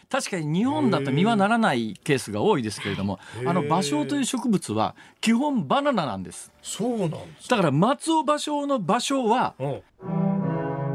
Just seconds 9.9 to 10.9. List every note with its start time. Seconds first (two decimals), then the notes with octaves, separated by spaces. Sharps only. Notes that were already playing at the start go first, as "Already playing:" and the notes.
10.01 E3 G3
10.39 C#3 E3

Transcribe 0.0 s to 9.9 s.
確かに日本だと実はならないケースが多いですけれどもあの芭蕉という植物は基本バナナなんです。そうなんです。だから松尾芭蕉の芭蕉は。